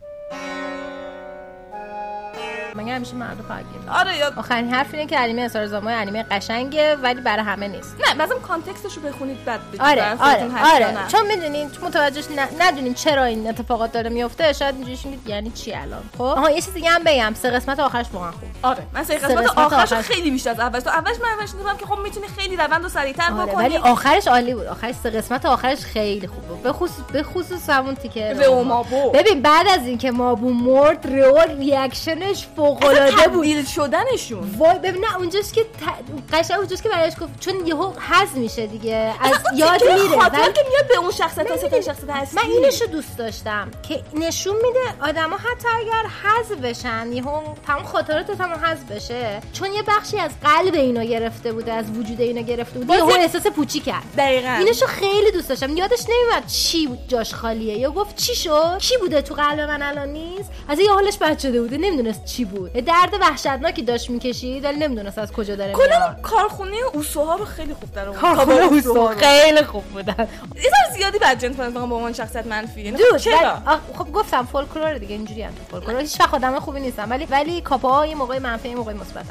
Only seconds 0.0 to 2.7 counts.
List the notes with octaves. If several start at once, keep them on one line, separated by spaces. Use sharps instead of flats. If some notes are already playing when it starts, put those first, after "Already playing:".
D5
F#3 C4 C#4
G#3 G#5
A#3 A4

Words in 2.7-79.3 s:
مگه همیشه مرد فقط گیر؟ آره یا آخرین حرف اینه که انیمه اثار زامای انیمه قشنگه ولی برای همه نیست. نه مثلا کانتکستش رو بخونید بعد بگید آره آره آره. چون می‌دونین متوجهش ندونین چرا این اتفاقات داره میفته شاید اینجوری شید یعنی چی الان؟ خب؟ آها یه چیز دیگه هم بگم. سه قسمت آخرش واقعا خوب. آره من سه قسمت آخرش. خیلی بیشتر از اولش. تو اولش من اولش دیدم که خب می‌تونی خیلی روند و سریعتر آره بکنی. ولی آخرش عالی بود. آخرش سه قسمت آخرش خیلی خوب بود. خصوص به خصوص همون تیکه رئو مابو. ببین بعد از اینکه مابو مرد رئو ریاکشنش فوق العاده بود. تبدیل شدنشون. وای ببین نه اونجاست که ت... قشنگ اونجاست که برایش گفت چون یهو حز میشه دیگه. از یاد میره. خاطر ولی- که میاد به اون شخصیت من ستای می‌دونی، شخصیت هستی. من اینشو دوست داشتم که نشون میده آدما حتی اگر حذف بشن یهو تمام خاطرات تمام حذف بشه چون یه بخشی از قلب اینو گرفته بوده از وجود اینو گرفته بوده یهو احساس پوچی کرد. دقیقاً. اینشو خیلی دوست داشتم. یادش نمیاد چی بود جاش خالیه؟ یا گفت چی شد؟ کی بوده تو قلب من الان نیست؟ از یه حالش بد شده بوده نمی‌دونست چی بود. درد وحشتناکی داشت می‌کشید ولی نمی‌دونست از کجا داره کلا کارخونه اوسوها رو خیلی خوب در آورد. کارخونه اوسو اوسوها. خیلی خوب بودن. یه زیادی بد جنس به عنوان شخصیت منفی. یعنی خب چرا؟ خب گفتم فولکلور دیگه اینجوری هم. فولکلور هیچ وقت آدم خوبی نیستن ولی ولی کاپاها یه موقع منفی موقع مثبت.